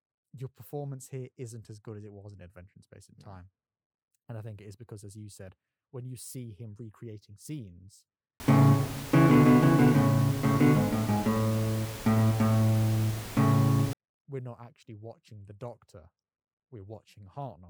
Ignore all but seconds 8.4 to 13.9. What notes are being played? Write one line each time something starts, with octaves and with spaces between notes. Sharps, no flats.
A2 C#3
C#3 E3
B2 D3
B2 D3
C#3 E3
B2 D3
A2 C#3
A2 C#3
B2 D3
G#2
A2
G#2
A2
A2
A2
A2 C#3